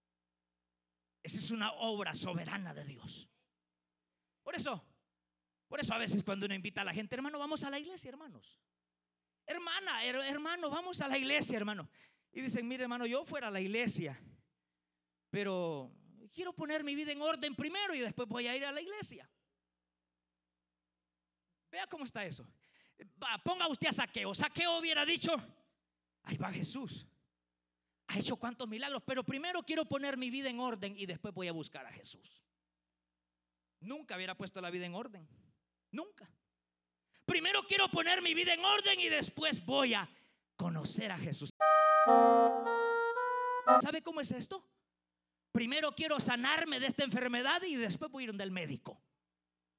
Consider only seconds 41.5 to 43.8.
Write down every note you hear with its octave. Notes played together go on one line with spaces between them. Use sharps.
D#5 G5
A#3 C4
A#4
B4
B3 C4 D#5 E6